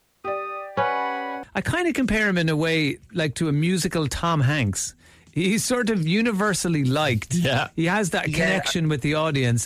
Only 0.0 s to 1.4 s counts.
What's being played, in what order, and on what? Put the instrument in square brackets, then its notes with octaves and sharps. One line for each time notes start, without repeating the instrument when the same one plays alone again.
[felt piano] G4 D5 [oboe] D#6
[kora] C#4 B4 [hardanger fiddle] F#5 G#5 [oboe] B5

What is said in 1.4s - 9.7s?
I kind of compare him in a way like to a musical Tom Hanks. He's sort of universally liked. Yeah. He has that Yeah. connection with the audience.